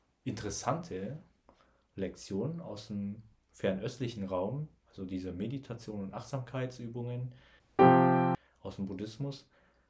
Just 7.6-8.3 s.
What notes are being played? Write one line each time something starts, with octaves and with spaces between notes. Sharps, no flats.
C3 F3 C4 G4 G5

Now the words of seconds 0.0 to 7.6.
interessante Lektion aus dem fernöstlichen Raum, also diese Meditation und Achtsamkeitsübungen